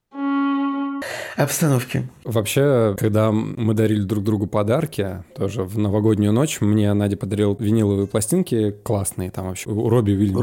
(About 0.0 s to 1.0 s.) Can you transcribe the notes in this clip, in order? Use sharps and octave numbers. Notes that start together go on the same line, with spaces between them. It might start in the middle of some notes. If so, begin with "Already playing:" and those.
C#4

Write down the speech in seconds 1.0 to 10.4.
обстановке. Вообще, когда мы дарили друг другу подарки, тоже в новогоднюю ночь, мне Надя подарил виниловые пластинки классные, там вообще у Робби Уильямса.